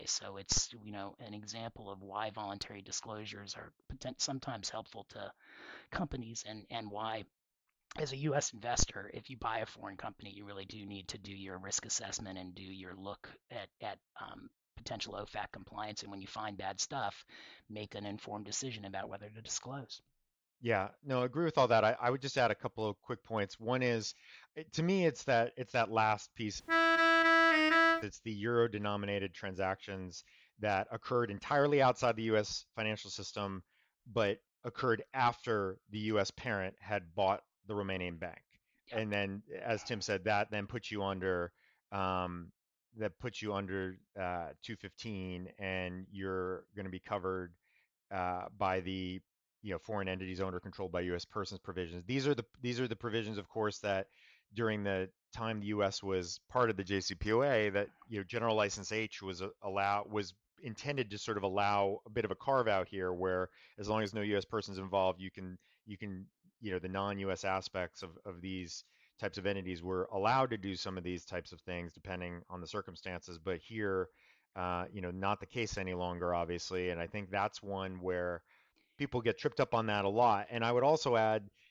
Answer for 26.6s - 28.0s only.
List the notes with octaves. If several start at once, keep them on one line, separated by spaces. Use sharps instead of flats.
E4
E4
E4
D#4
E4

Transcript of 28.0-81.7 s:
It's the euro-denominated transactions that occurred entirely outside the U.S. financial system, but occurred after the U.S. parent had bought the Romanian bank. And then, as Tim said, that then puts you under um, that puts you under uh, 215, and you're going to be covered uh, by the you know foreign entities owned or controlled by U.S. persons provisions. These are the these are the provisions, of course, that during the time the U.S. was part of the JCPOA, that you know General License H was allow was intended to sort of allow a bit of a carve out here, where as long as no U.S. persons involved, you can you can you know the non-U.S. aspects of of these types of entities were allowed to do some of these types of things depending on the circumstances. But here, uh, you know, not the case any longer, obviously. And I think that's one where people get tripped up on that a lot. And I would also add,